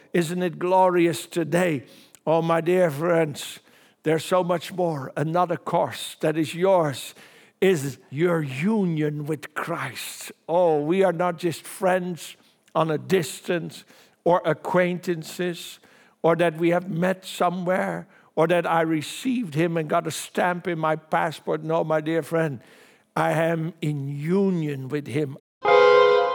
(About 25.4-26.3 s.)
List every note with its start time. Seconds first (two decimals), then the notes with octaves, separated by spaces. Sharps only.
25.65 G#4 B4 C5 F5